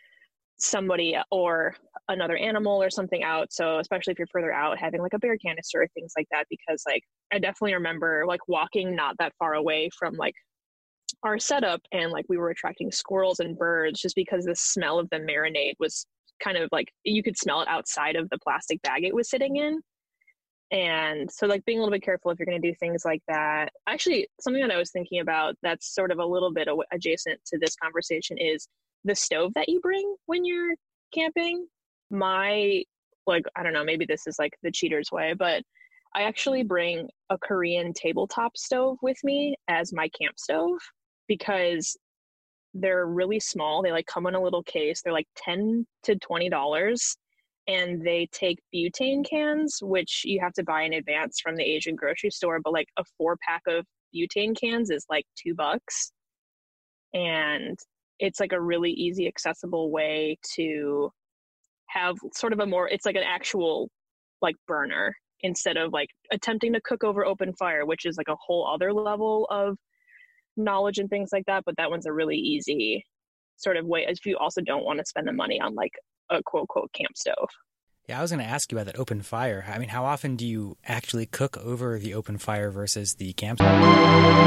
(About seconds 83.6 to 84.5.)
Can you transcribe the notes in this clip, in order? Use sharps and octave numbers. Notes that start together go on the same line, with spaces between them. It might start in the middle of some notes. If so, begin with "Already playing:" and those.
Already playing: G2 E3
C6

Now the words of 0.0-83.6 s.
somebody or another animal or something out. So especially if you're further out, having like a bear canister or things like that, because like I definitely remember like walking not that far away from like our setup and like we were attracting squirrels and birds just because the smell of the marinade was kind of like you could smell it outside of the plastic bag it was sitting in. And so, like, being a little bit careful if you're going to do things like that. Actually, something that I was thinking about that's sort of a little bit adjacent to this conversation is the stove that you bring when you're camping. My, like, I don't know, maybe this is like the cheater's way, but I actually bring a Korean tabletop stove with me as my camp stove because they're really small. They like come in a little case. They're like 10 to $20 and they take butane cans, which you have to buy in advance from the Asian grocery store. But like a four pack of butane cans is like two bucks. And it's like a really easy, accessible way to have sort of a more, it's like an actual like burner instead of like attempting to cook over open fire, which is like a whole other level of knowledge and things like that. But that one's a really easy sort of way if you also don't want to spend the money on like a quote unquote camp stove. Yeah, I was going to ask you about that open fire. I mean, how often do you actually cook over the open fire versus the camp